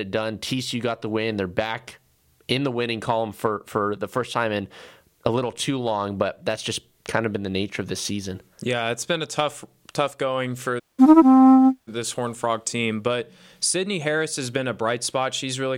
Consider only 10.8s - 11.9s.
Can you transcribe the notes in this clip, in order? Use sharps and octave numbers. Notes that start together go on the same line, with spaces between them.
C4
D#4
E4
C4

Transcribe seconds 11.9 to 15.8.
this Horn Frog team, but Sydney Harris has been a bright spot. She's really